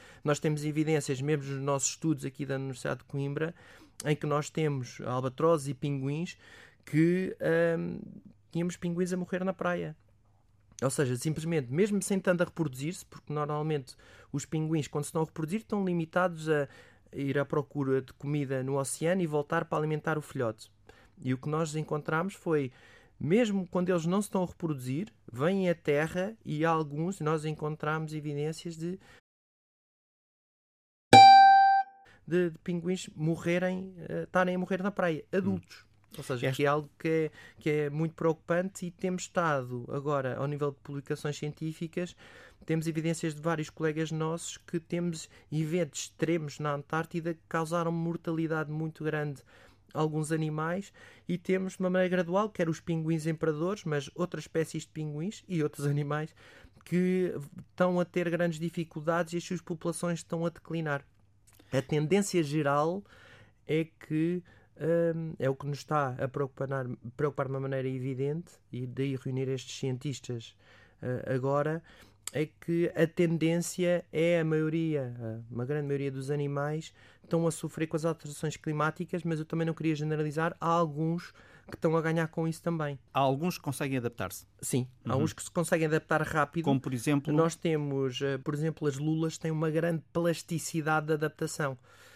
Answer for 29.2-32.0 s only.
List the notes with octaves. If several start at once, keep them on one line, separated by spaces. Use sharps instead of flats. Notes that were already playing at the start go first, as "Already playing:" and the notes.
G5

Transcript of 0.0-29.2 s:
Nós temos evidências, mesmo nos nossos estudos aqui da Universidade de Coimbra, em que nós temos albatrozes e pinguins que hum, tínhamos pinguins a morrer na praia. Ou seja, simplesmente, mesmo sem tanto a reproduzir-se, porque normalmente os pinguins, quando se estão a reproduzir, estão limitados a ir à procura de comida no oceano e voltar para alimentar o filhote. E o que nós encontramos foi, mesmo quando eles não se estão a reproduzir, vêm à terra e alguns nós encontramos evidências de,